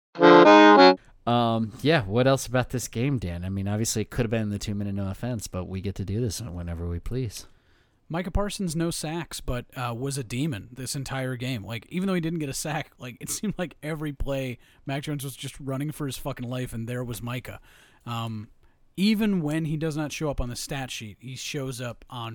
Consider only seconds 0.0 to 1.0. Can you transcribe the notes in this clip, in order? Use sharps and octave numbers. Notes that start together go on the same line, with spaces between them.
D3 F3
G#3 D#4
F#3 C#4